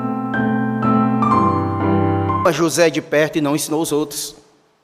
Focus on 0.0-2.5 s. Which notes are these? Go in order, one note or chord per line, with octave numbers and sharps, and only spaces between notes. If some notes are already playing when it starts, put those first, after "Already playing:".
Already playing: B2 A3 C4 E6
B2 A3 C4 G6
B2 A3 C4 E6
D6
G2 E3 G3 C6
G2 E3 G3
C6